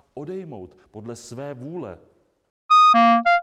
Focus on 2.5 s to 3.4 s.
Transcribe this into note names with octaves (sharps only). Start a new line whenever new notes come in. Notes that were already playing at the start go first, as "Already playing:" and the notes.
D#6
A#3
F5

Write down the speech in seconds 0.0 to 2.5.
odejmout podle své vůle.